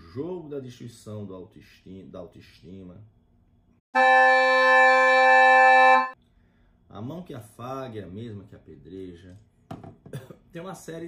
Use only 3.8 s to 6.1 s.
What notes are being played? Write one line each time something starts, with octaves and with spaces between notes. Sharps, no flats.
C4 G5 A5